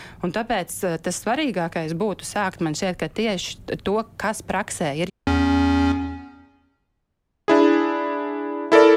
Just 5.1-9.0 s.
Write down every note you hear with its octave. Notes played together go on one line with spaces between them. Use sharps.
E2 C#4
D4 E4 G#4
E4 A4 A#4 D5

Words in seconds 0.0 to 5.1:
Un tāpēc eh, tas svarīgākais būtu sākt man šķiet, ka tieši to, kas praksē ir